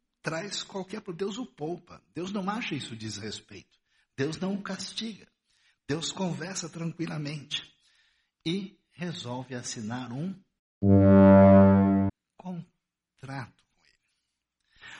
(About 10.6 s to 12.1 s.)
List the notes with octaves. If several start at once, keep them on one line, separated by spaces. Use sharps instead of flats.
G2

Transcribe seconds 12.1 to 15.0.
contrato com ele.